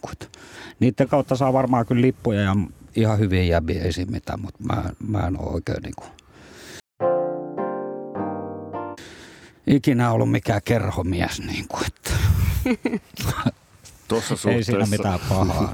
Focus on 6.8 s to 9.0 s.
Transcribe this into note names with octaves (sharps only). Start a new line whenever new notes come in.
D3 F3 C4 F4
G3 A#3 F4 C5
G2 D#3 A#3
A#3 D4 F4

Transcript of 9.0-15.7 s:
ikinä ollut mikään kerhomies, niin kuin, että ei siinä mitään pahaa.